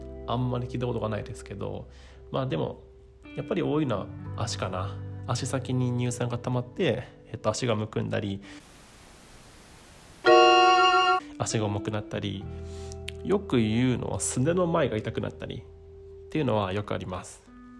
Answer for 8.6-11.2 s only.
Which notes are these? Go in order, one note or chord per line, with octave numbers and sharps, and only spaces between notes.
F4 F#4 A#4 D#5 F6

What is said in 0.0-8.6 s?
あんまり聞いたことがないですけどまあでもやっぱり多いのは足かな。足先に乳酸が溜まって、えっと、足がむくんだり